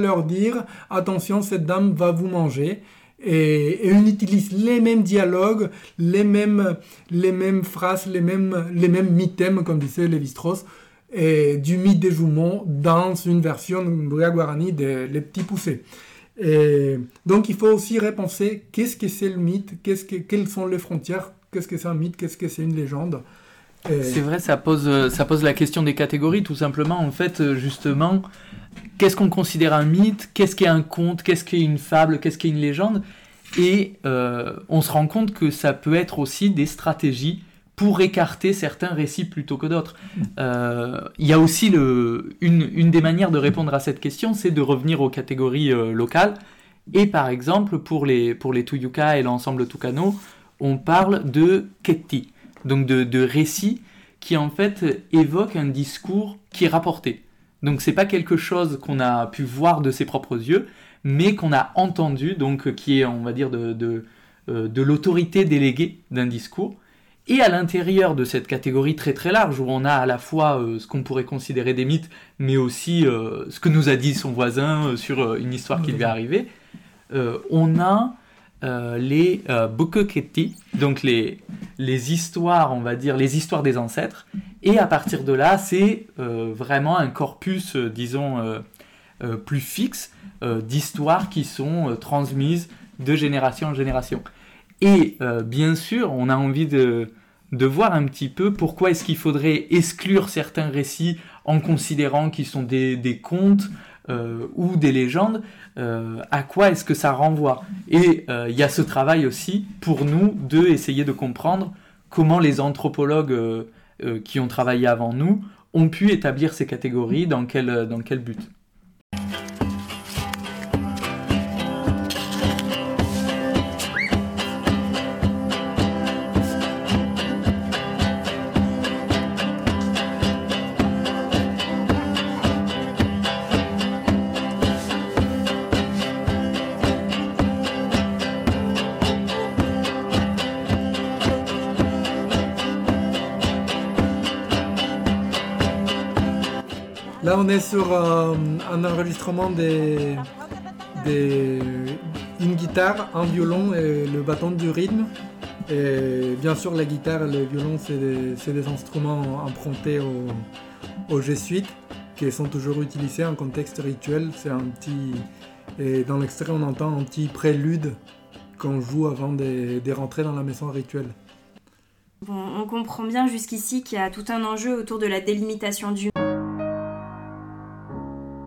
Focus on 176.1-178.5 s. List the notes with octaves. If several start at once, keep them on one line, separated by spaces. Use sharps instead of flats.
G#1 G#2 D#3 C#5
D#5
C#2 C#3